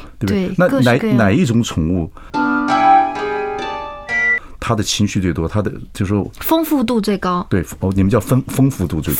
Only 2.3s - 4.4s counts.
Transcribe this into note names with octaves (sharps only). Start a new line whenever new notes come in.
B3 D4 F6
G3 E4 G5 G#5
G3 G#3
D5 A5
A#3 A#4 B6